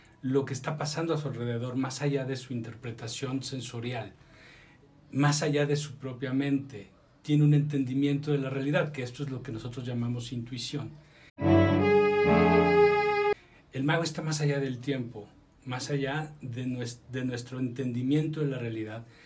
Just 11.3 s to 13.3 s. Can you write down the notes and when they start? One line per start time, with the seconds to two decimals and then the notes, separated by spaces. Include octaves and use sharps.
11.41 G2 D3 F#3 E4
11.82 G#4
12.22 F2 D3 F3 A3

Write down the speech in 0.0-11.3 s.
lo que está pasando a su alrededor más allá de su interpretación sensorial, más allá de su propia mente. Tiene un entendimiento de la realidad, que esto es lo que nosotros llamamos intuición.